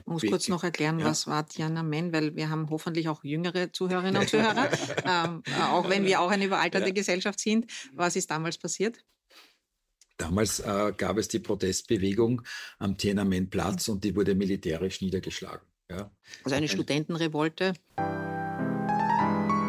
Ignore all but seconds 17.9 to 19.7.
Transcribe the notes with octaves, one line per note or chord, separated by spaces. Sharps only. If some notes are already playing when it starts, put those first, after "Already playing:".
G2 E3 G3 G5
C3 E3 G#3 C4
G#5
A5
A#5
G2 E3 G#3 B5
C#6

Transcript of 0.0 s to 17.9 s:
Ich muss kurz noch erklären, ja. was war Tiananmen, weil wir haben hoffentlich auch jüngere Zuhörerinnen und Zuhörer, ähm, auch wenn wir auch eine überalterte ja. Gesellschaft sind. Was ist damals passiert? Damals äh, gab es die Protestbewegung am Tiananmen-Platz und die wurde militärisch niedergeschlagen. Ja. Also eine Studentenrevolte?